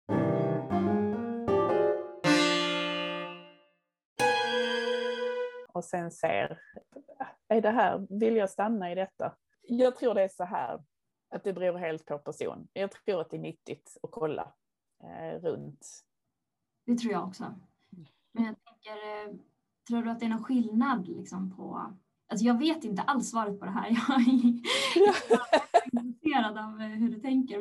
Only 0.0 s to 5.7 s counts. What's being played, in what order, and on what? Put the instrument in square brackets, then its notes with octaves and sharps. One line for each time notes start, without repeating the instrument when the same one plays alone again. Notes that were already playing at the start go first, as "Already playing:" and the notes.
[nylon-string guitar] C3 D#3 E3 G3 D4
G2 F4
G#3
A#3
F3 C#4 G4 D5
F4 F#4 G#4 C5 D5 D#5
[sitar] F3 D4
[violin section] A#3 G6 G#6 [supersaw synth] B4 [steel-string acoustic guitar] G#5